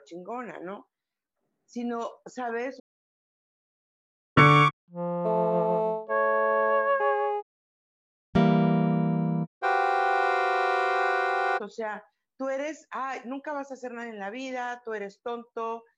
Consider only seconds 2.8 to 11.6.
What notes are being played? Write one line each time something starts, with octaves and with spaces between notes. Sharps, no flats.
D3 C#6 D6 C#7
F3
A3
A3 C#5
G#4
E3 G3 A#3
F#4 G4 B4 C5 F5 G5